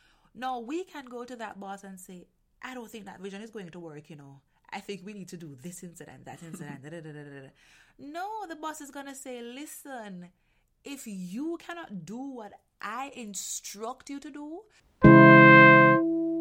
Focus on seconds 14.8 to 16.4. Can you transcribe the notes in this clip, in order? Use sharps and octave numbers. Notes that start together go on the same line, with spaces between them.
C#3 E3 G#3 E4 C5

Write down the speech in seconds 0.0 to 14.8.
No, we can go to that boss and say, I don't think that vision is going to work, you know. I think we need to do this incident, that incident. da, da, da, da, da, da. No, the boss is going to say, listen, if you cannot do what I instruct you to do,